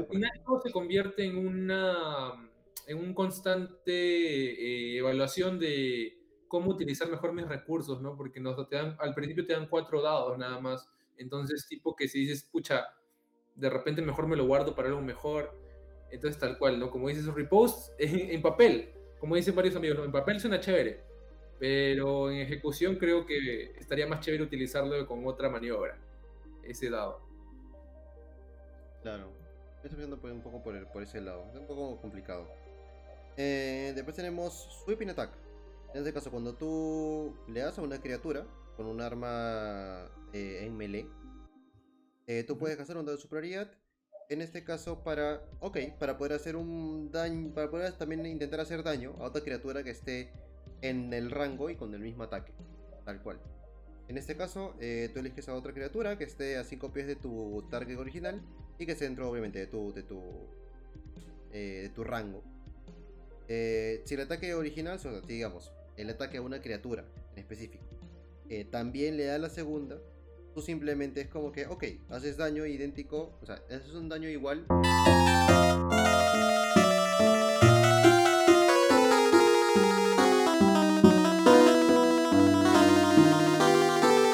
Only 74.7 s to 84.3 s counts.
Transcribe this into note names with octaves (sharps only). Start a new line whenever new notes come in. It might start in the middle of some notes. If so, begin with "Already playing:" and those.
Already playing: F2
A5 B5
F2 G#5 A#5
G5 A5
F2 D#5 F5
A3 F5
F#5
D#5 F5
A3
F#3 D5 E5
A3
A#2 D#5 F5
E5 F#5
F4 F5 G5
E5 F#5
F4 D#5 F5
B4 C#5
C4 A4 B4
G#4 A#4
F4 G#4 A#4
G3
C4 F#4 G#4
E4
G3
D#4
F#3 D#4
E4
B3 D#4 F4
E4
B3
G2
F#4
G2 D#4 F4
D#3
B3 F4 G4
B3 G4 A4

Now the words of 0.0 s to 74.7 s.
Al final todo se convierte en una en un constante eh, evaluación de cómo utilizar mejor mis recursos, ¿no? Porque nos te dan, al principio te dan cuatro dados nada más. Entonces, tipo que si dices, pucha, de repente mejor me lo guardo para algo mejor. Entonces, tal cual, ¿no? Como dices, repost en, en papel, como dicen varios amigos, en papel suena chévere pero en ejecución creo que estaría más chévere utilizarlo con otra maniobra, ese dado. Claro, estoy viendo un poco por, ese lado, es un poco complicado. Eh, después tenemos Sweeping Attack. En este caso, cuando tú le das a una criatura con un arma eh, en melee, eh, tú puedes hacer un dado de superioridad. En este caso, para. Ok, para poder hacer un daño. Para poder también intentar hacer daño a otra criatura que esté en el rango y con el mismo ataque, tal cual. En este caso, eh, tú eliges a otra criatura que esté a 5 pies de tu target original y que esté dentro, obviamente, de tu, de tu, eh, de tu rango. Eh, si el ataque original, digamos, el ataque a una criatura en específico, también le da la segunda, tú simplemente es como que, ok, haces daño idéntico, o sea, haces un daño igual